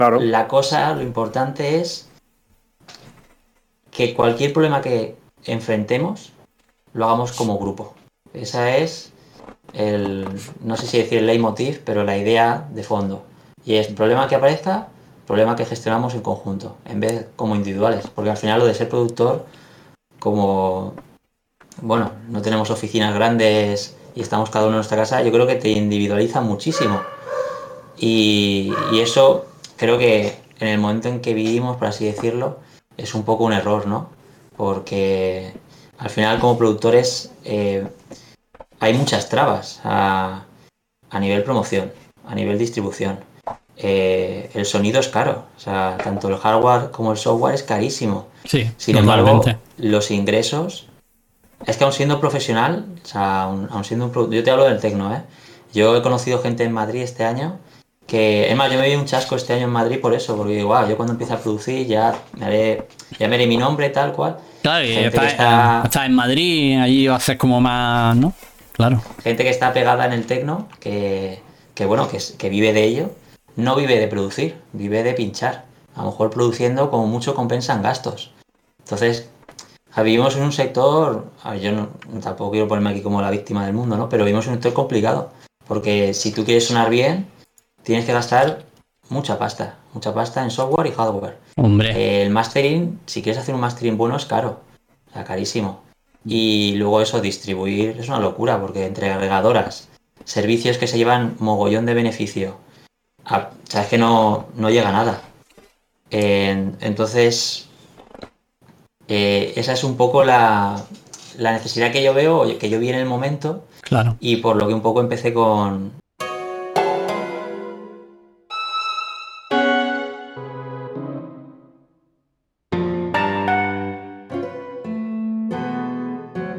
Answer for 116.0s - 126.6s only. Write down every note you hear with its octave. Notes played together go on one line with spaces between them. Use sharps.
F#4 C#5 D#5
F#3 F4 G4 B4 F#5 A5
G#3
E6
B3 C#4 G#4 F#5
C3 G#4 B4
C#3 E3 C4 D#4
F2 A#2 F3
G2 D5 A5 A#5
F#5
C3 C#4 F4
B4
A3
B2 E3 G#3 B3 A4
D2 F#3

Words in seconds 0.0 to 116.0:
claro. la cosa, lo importante es que cualquier problema que enfrentemos, lo hagamos como grupo. Esa es el, no sé si decir el leitmotiv, pero la idea de fondo. Y es problema que aparezca, problema que gestionamos en conjunto, en vez como individuales. Porque al final lo de ser productor, como, bueno, no tenemos oficinas grandes y estamos cada uno en nuestra casa, yo creo que te individualiza muchísimo. Y, eso creo que en el momento en que vivimos, por así decirlo, es un poco un error, ¿no? Porque al final como productores eh, hay muchas trabas a, a, nivel promoción, a nivel distribución. Eh, el sonido es caro, o sea, tanto el hardware como el software es carísimo. Sí, Sin embargo, los ingresos, es que aún siendo profesional, o sea, aún, aún siendo un yo te hablo del tecno, ¿eh? Yo he conocido gente en Madrid este año que, es más, yo me vi un chasco este año en Madrid por eso, porque digo, wow, yo cuando empiece a producir ya me haré, ya me haré mi nombre tal cual. Claro, y está, en Madrid, allí va a ser como más, ¿no? Claro. Gente que está pegada en el tecno, que, que bueno, que, que vive de ello, no vive de producir, vive de pinchar. A lo mejor produciendo como mucho compensan gastos. Entonces, vivimos en un sector, yo no, tampoco quiero ponerme aquí como la víctima del mundo, ¿no? Pero vivimos en un sector complicado. Porque si tú quieres sonar bien, tienes que gastar mucha pasta, mucha pasta en software y hardware. Hombre. el mastering, si quieres hacer un mastering bueno, es caro, o sea, carísimo. Y luego eso, distribuir, es una locura, porque entre agregadoras, servicios que se llevan mogollón de beneficio, a, sabes que no, no llega nada. entonces, eh, esa es un poco la, la necesidad que yo veo, que yo vi en el momento, Claro. Y por lo que un poco empecé con